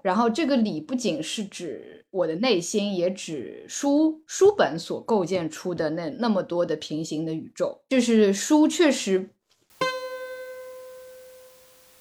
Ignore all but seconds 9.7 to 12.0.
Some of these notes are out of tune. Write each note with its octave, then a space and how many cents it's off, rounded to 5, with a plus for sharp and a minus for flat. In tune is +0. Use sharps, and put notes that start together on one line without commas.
C5 -35